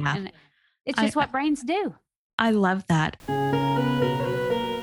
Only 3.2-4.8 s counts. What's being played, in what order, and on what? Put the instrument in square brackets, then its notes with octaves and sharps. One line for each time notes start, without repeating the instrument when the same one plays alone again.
[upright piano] C#3 [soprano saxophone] G#4
[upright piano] C#3 [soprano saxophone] A#4
[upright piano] B3 [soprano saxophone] B4
[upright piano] B2 [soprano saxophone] A#4
[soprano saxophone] C#5
[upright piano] F#3 [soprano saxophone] B4
[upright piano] A#3 [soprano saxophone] A#4